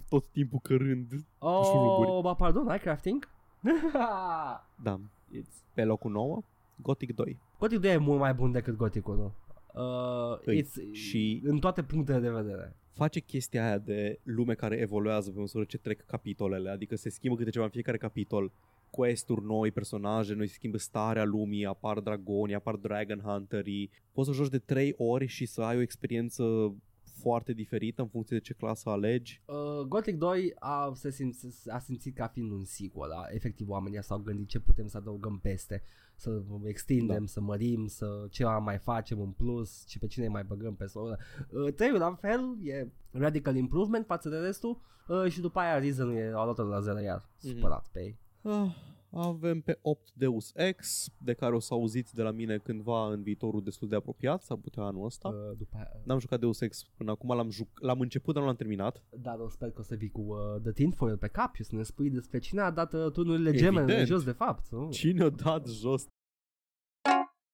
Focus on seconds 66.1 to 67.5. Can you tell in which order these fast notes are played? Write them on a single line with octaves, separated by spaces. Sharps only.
C#4 F#4 F4